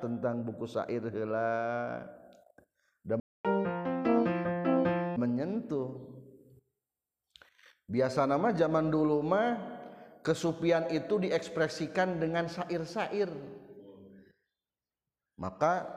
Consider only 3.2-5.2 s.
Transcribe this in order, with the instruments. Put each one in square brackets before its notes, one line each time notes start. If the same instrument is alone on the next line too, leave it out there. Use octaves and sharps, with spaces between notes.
[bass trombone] G3 [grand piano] A#4
[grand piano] F3
C4
[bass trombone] A#3 [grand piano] E4
[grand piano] F3
F3
[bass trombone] C4 [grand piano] E4
[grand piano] F3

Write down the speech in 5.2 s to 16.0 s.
menyentuh. Biasa nama zaman dulu mah kesupian itu diekspresikan dengan syair-syair. Maka